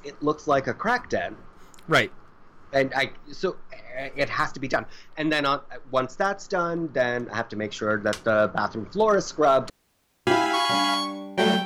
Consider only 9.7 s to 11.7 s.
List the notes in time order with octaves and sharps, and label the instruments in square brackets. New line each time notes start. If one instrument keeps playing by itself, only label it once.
[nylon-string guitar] E4 G4 [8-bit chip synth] F5 G#5 B5
[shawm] C#6
[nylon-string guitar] G3 D4
[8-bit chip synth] F#3 G3 A3 [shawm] G5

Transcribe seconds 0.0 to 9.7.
it looks like a crack den right, and i so uh, it has to be done and then on, once that's done then i have to make sure that the bathroom floor is scrubbed